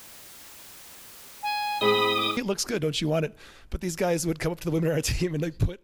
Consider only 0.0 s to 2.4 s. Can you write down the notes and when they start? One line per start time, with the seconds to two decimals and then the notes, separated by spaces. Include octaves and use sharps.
1.42 G#5
1.81 A2 G#3 C4 B5 D#6
2.16 D6